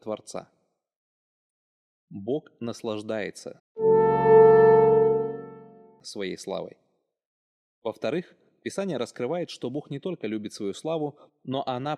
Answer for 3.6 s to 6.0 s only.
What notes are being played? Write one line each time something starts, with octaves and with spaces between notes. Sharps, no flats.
C#2 F#3 A#3 A4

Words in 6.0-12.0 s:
своей славой. Во-вторых, Писание раскрывает, что Бог не только любит свою славу, но она